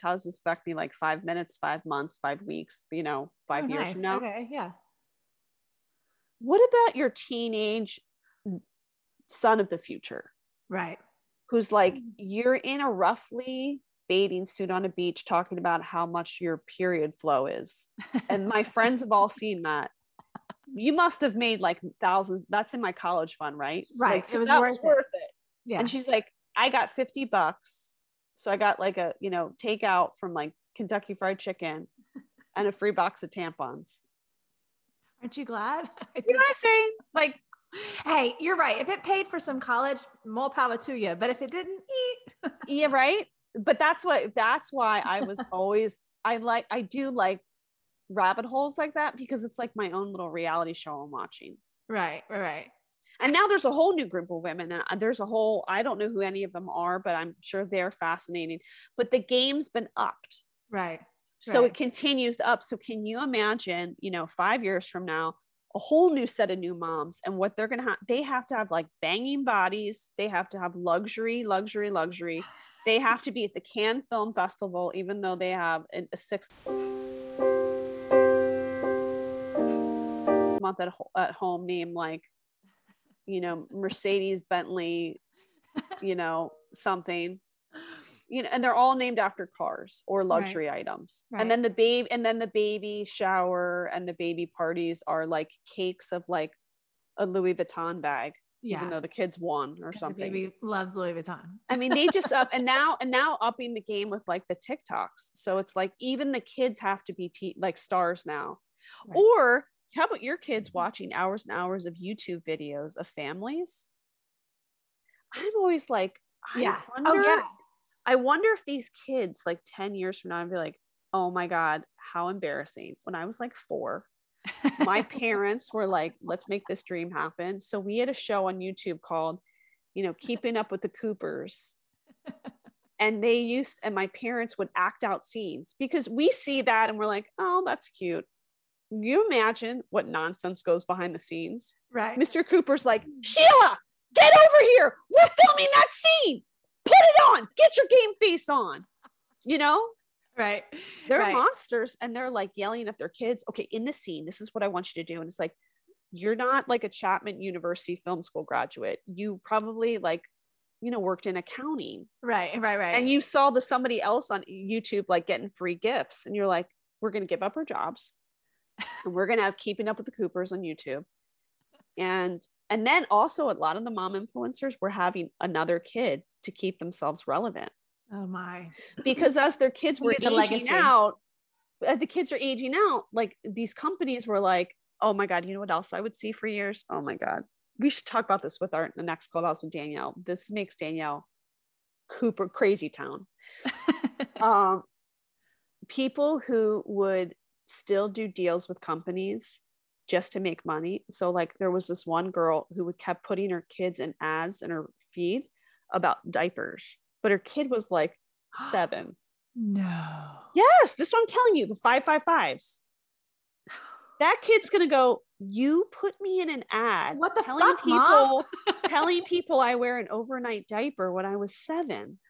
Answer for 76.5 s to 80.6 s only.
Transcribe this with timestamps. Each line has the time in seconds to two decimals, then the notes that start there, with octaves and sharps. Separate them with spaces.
76.66 C4 G4 C5
77.39 C4 G4 C5
78.11 C4 G4 C5
78.83 C4 G4 C5
79.55 A#3 D#4 G4 D5
80.27 A#3 D#4 G4 D5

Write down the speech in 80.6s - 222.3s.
month at, at home name like, you know, Mercedes Bentley, you know, something you know and they're all named after cars or luxury right. items right. and then the baby and then the baby shower and the baby parties are like cakes of like a louis vuitton bag yeah. even though the kids won or something baby loves louis vuitton i mean they just up and now and now upping the game with like the tiktoks so it's like even the kids have to be t- like stars now right. or how about your kids watching hours and hours of youtube videos of families i'm always like. I oh, wonder, oh, yeah. I wonder if these kids, like 10 years from now, I'd be like, oh my God, how embarrassing. When I was like four, my parents were like, let's make this dream happen. So we had a show on YouTube called, you know, Keeping Up with the Coopers. and they used, and my parents would act out scenes because we see that and we're like, oh, that's cute. You imagine what nonsense goes behind the scenes. Right. Mr. Cooper's like, Sheila, Get over here. We're filming that scene. Put it on. Get your game face on. You know? Right. They're right. monsters and they're like yelling at their kids. Okay, in the scene, this is what I want you to do. And it's like, you're not like a Chapman University film school graduate. You probably like, you know, worked in accounting. Right, right, right. And you saw the somebody else on YouTube like getting free gifts. And you're like, we're gonna give up our jobs. and we're gonna have keeping up with the Coopers on YouTube. And and then also, a lot of the mom influencers were having another kid to keep themselves relevant. Oh my! Because as their kids were the aging legacy. out, the kids are aging out. Like these companies were like, "Oh my god, you know what else I would see for years? Oh my god, we should talk about this with our the next clubhouse with Danielle. This makes Danielle Cooper crazy town. um, people who would still do deals with companies just to make money. So like there was this one girl who would kept putting her kids in ads in her feed about diapers, but her kid was like seven. No. Yes, this is what I'm telling you. The five five fives. That kid's gonna go. You put me in an ad. What the telling fuck, people? telling people I wear an overnight diaper when I was seven.